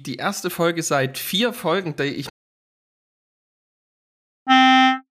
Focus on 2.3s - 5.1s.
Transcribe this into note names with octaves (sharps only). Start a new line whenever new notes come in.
C4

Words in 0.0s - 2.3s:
die erste Folge seit vier Folgen, da ich